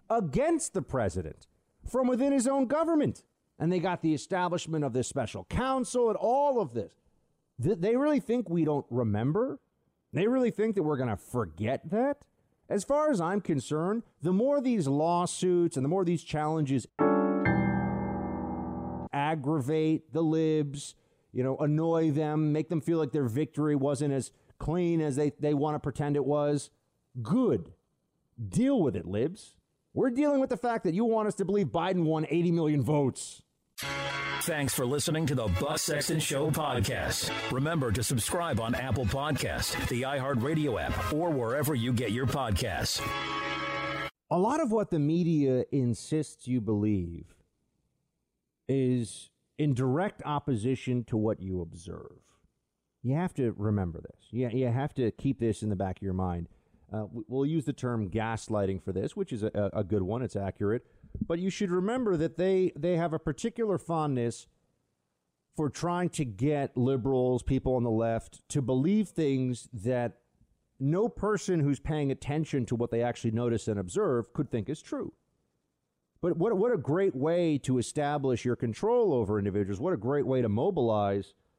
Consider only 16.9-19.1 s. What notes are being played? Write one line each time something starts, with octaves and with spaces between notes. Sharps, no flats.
G3 C#4 D4 F4 A4
B1 E2 G3 G6 A6 C7